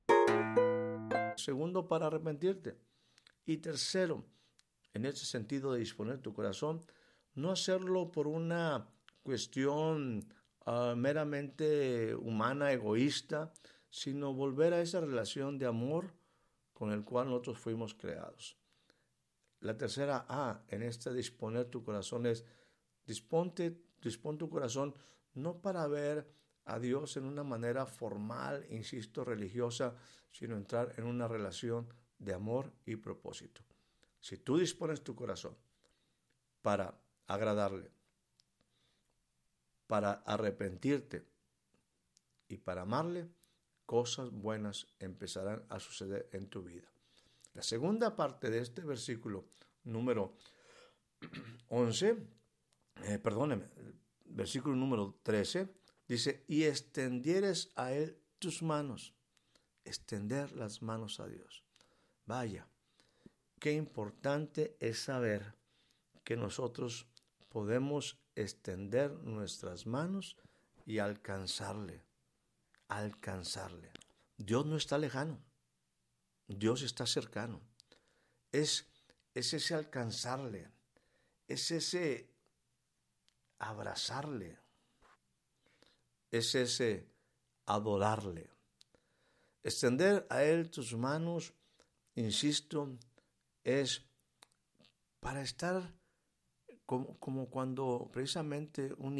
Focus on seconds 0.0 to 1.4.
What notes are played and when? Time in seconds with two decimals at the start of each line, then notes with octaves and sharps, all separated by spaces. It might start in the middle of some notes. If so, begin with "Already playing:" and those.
0.09 F4 G#4 A#4 C#5
0.27 A2
0.56 B4
1.11 C5 F5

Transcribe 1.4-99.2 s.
segundo, para arrepentirte. Y tercero, en ese sentido de disponer tu corazón, no hacerlo por una cuestión ah, meramente humana, egoísta, sino volver a esa relación de amor con el cual nosotros fuimos creados. La tercera A en este disponer tu corazón es disponte, dispón tu corazón no para ver a Dios en una manera formal, insisto, religiosa, sino entrar en una relación de amor y propósito. Si tú dispones tu corazón para agradarle, para arrepentirte y para amarle, cosas buenas empezarán a suceder en tu vida. La segunda parte de este versículo número 11, eh, perdóneme, versículo número 13, dice, y extendieres a él tus manos, extender las manos a Dios. Vaya, qué importante es saber que nosotros podemos extender nuestras manos y alcanzarle, alcanzarle. Dios no está lejano, Dios está cercano. Es, es ese alcanzarle, es ese abrazarle, es ese adorarle. Extender a Él tus manos, insisto, es para estar como, como, cuando precisamente un